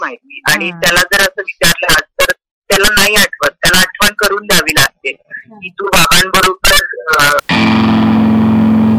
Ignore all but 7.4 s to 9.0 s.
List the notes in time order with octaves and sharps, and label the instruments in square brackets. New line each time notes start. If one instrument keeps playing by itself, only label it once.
[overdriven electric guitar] F2 A2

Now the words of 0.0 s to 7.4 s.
माहिती. आणि त्याला जर असं विचारलं तर त्याला नाही आठवत. त्याला आठवण करून द्यावी लागते. की तू बाबांबरोबर